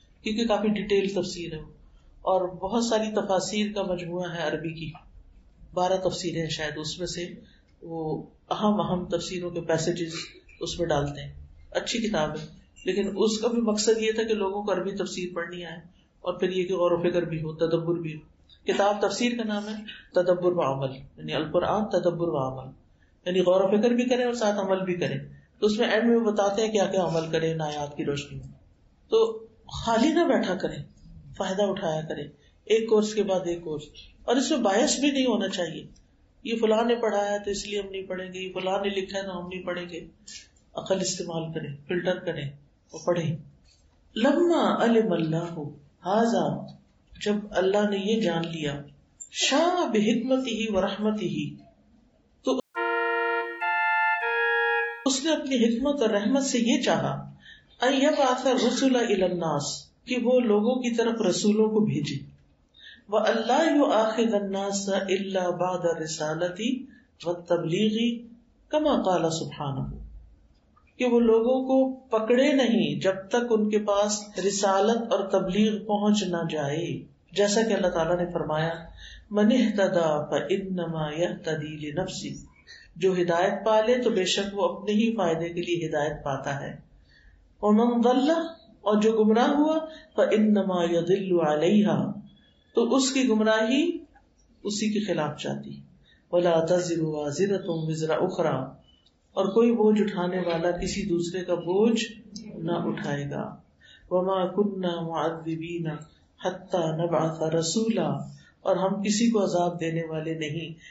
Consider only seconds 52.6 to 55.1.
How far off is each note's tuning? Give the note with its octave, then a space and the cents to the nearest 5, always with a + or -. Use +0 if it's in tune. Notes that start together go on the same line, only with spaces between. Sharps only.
F4 -30 A#4 +0
F5 +0 A5 +0
A#4 +0 G#5 +0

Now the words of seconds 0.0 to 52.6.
کیونکہ کافی ڈیٹیل تفسیر ہے اور بہت ساری تفاصیر کا مجموعہ ہے عربی کی۔ بارہ تفسیریں شاید اس میں سے۔ وہ اہم اہم تفسیروں کے پیسجز اس میں ڈالتے ہیں۔ اچھی کتاب ہے۔ لیکن اس کا بھی مقصد یہ تھا کہ لوگوں کو عربی تفسیر پڑھنی آئے۔ اور پھر یہ کہ غور و فکر بھی ہو، تدبر بھی ہو۔ کتاب تفسیر کا نام ہے، تدبر و عمل یعنی القرآن تدبر و عمل۔ یعنی غور و فکر بھی کرے اور ساتھ عمل بھی کرے تو اس میں اینڈ میں بتاتے ہیں کیا کیا عمل کرے نایات کی روشنی میں۔ تو خالی نہ بیٹھا کرے فائدہ اٹھایا کرے ایک کورس کے بعد ایک کورس۔ اور اس میں باعث بھی نہیں ہونا چاہیے۔ یہ فلاں نے پڑھا ہے تو اس لیے ہم نہیں پڑھیں گے، یہ فلاں نے لکھا ہے تو ہم نہیں پڑھیں گے۔ عقل استعمال کریں، فلٹر کریں اور پڑھیں۔ لما علم اللہ حاضا جب اللہ نے یہ جان لیا، شاہ بحکمت ہی و رحمت ہی، تو